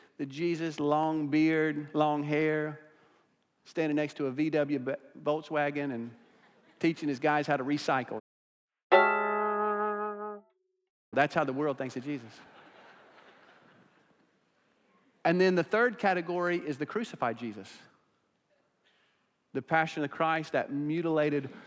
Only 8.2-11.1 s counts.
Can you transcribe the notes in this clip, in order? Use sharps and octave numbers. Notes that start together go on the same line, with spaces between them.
G#3 F#4 G4 C#5 E5 A5 F6